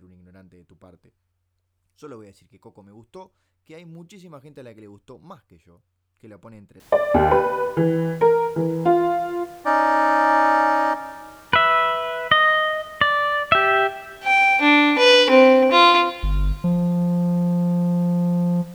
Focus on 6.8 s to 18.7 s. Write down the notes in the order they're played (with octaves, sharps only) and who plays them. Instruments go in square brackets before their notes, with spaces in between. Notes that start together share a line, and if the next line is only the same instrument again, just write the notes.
[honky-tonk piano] D5
D#2
B4
E3
A#4
E3
F4
[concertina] C#4 D#4 D5
[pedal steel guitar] B4 E5
D#5
D5
G4 E5
[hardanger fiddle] G5
D4
B4
C4
F4
[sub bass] G1
F3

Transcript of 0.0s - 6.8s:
un ignorante de tu parte. Solo voy a decir que Coco me gustó, que hay muchísima gente a la que le gustó más que yo, que la pone entre